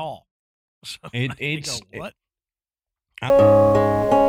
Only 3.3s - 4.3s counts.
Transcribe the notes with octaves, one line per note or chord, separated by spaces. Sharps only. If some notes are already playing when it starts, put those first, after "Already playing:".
Already playing: C#4 C#5
G#2
G#3
C#4